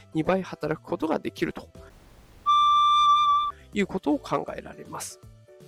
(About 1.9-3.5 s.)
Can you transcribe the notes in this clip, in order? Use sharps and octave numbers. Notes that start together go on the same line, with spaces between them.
D6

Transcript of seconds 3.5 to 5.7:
いうことを考えられます。